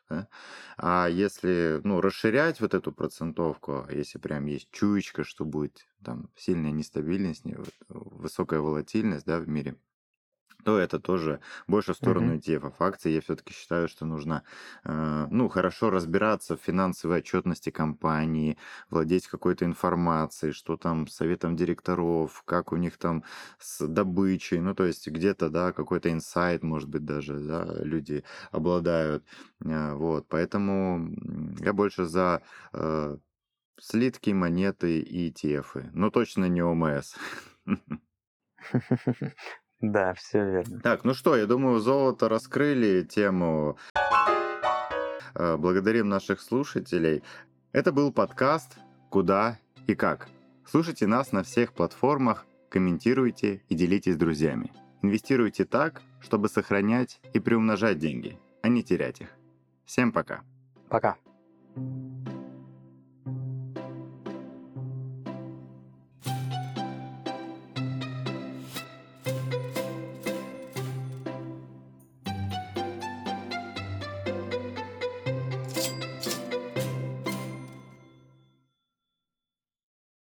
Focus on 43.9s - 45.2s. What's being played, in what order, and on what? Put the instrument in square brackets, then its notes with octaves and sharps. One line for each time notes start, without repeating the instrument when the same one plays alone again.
[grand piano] C#5 D5 F#5 G#5 A5 F#6
G#5 C6 C#6 E6 F#6 E7
F4 G4 G#4 D5 D#5 D#6
D5 D#5 F#5 A5 B5 C#6
D#4 B4 C#5